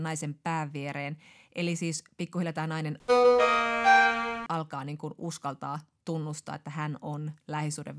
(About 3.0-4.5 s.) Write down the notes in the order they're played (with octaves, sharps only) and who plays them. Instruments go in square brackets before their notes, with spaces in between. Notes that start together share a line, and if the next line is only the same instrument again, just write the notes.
[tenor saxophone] B3
B3
[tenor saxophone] A#3 [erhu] D#5
[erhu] G5